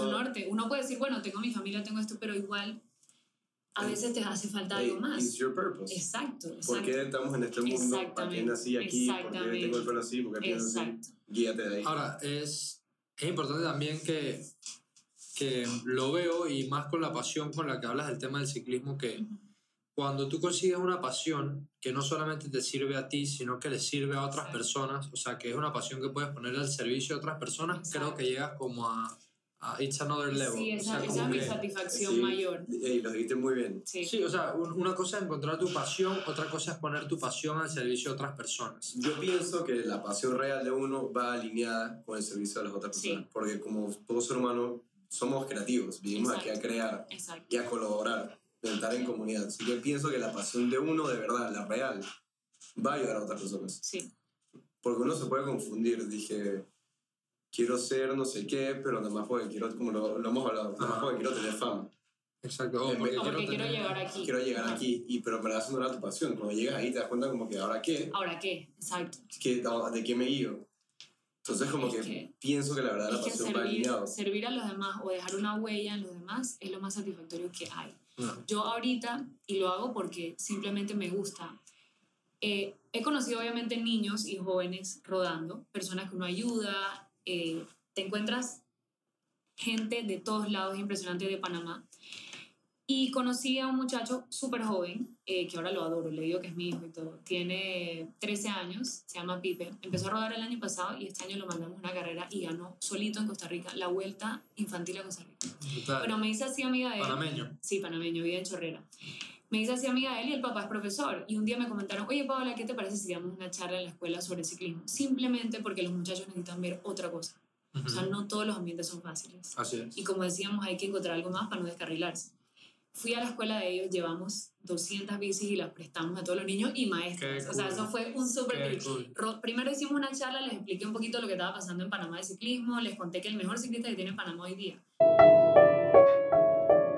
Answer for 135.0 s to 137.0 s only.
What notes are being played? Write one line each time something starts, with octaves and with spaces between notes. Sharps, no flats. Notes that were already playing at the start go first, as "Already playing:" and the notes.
Already playing: E5
E5
D5
C#5
E5
D5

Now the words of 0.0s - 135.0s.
tu norte. Uno puede decir, bueno, tengo mi familia, tengo esto, pero igual a veces te hace falta Hey, algo más. It's your purpose. Exacto, exacto. ¿Por qué estamos en este mundo? ¿Para qué nací aquí? ¿Por qué tengo el pelo así? ¿Por qué pienso así? Exacto. Guíate de ahí. Ahora, es, es importante también que, que lo veo y más con la pasión con la que hablas del tema del ciclismo, que Ujú. cuando tú consigues una pasión que no solamente te sirve a ti, sino que le sirve a otras personas, o sea, que es una pasión que puedes poner al servicio de otras personas, Exacto. creo que llegas como a, a It's Another Level. Sí, o esa, sea, esa es mi que- satisfacción Sí, mayor. Ey, lo dijiste muy bien. Sí. Sí, o sea, un- una cosa es encontrar tu pasión, otra cosa es poner tu pasión al servicio de otras personas. Yo pienso que la pasión real de uno va alineada con el servicio de las otras Sí. personas. Porque como todo ser humano, somos creativos. Vinimos aquí a Exacto. crear Exacto. y a colaborar, a estar en comunidad. Así que pienso que la pasión de uno, de verdad, la real, va a ayudar a otras personas. Sí, Porque uno se puede confundir. Dije, quiero ser no sé qué, pero nada más porque quiero, como lo, lo hemos hablado, nada más porque quiero tener fama. Exacto. O En porque porque quiero tener- llegar aquí. Quiero llegar aquí, y, pero en verdad eso no era tu pasión. Cuando llegas ahí te das cuenta como que, ¿ahora qué? ¿Ahora qué? Exacto. ¿Qué- ¿De qué me guío? Entonces como Es que, que- pienso que la verdad la pasión va servir, alineado. servir a los demás o dejar una huella en los demás es lo más satisfactorio que hay. No. Yo ahorita, y lo hago porque simplemente me gusta, eh, he conocido obviamente niños y jóvenes rodando, personas que uno ayuda, eh, te encuentras gente de todos lados, impresionante de Panamá, Y conocí a un muchacho súper joven, eh, que ahora lo adoro, le digo que es mi hijo y todo. Tiene 13 años, se llama Pipe. Empezó a rodar el año pasado y este año lo mandamos a una carrera y ganó solito en Costa Rica la vuelta infantil a Costa Rica. Pero me dice así amiga de él. Panameño. Sí, panameño, vive en Chorrera. Me dice así amiga de él y el papá es profesor. Y un día me comentaron, oye Paola, ¿qué te parece si damos una charla en la escuela sobre ciclismo? Simplemente porque los muchachos necesitan ver otra cosa. O sea, no todos los ambientes son fáciles. Así es. Y como decíamos, hay que encontrar algo más para no descarrilarse. Fui a la escuela de ellos, llevamos 200 bicis y las prestamos a todos los niños y maestras. Qué O sea, cool. eso fue un súper... Cool. Ro- Primero hicimos una charla, les expliqué un poquito lo que estaba pasando en Panamá de ciclismo, les conté que el mejor ciclista que tiene Panamá hoy día,